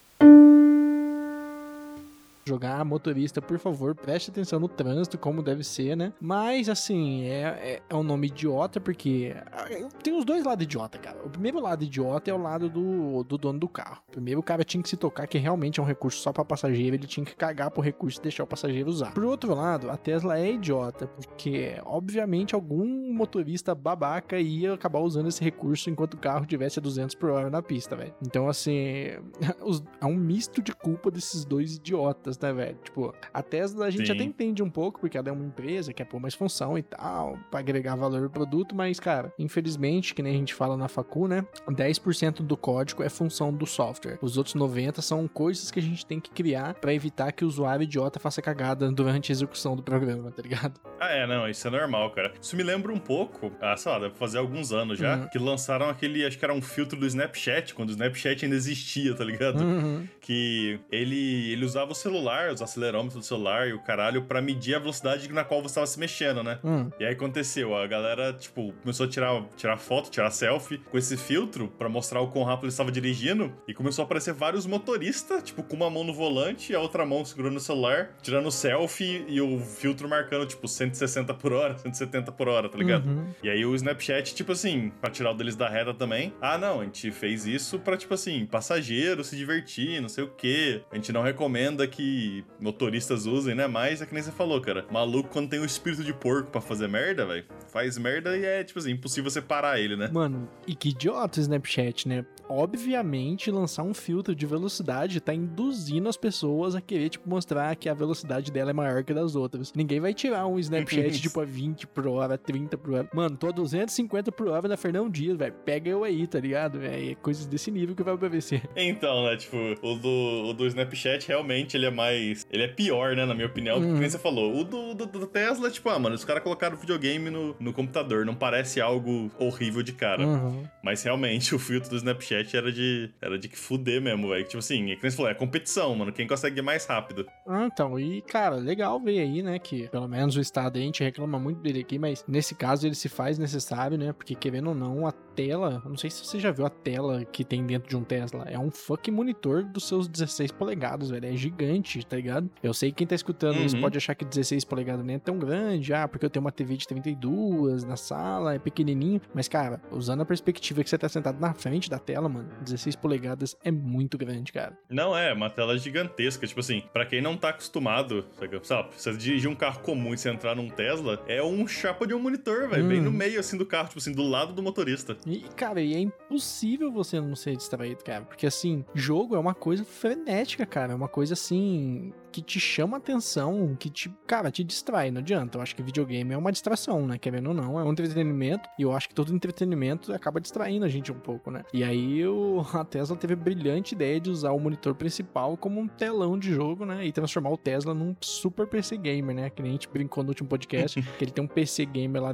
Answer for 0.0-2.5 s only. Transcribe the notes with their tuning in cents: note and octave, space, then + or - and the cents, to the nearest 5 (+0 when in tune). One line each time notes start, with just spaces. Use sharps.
D4 +5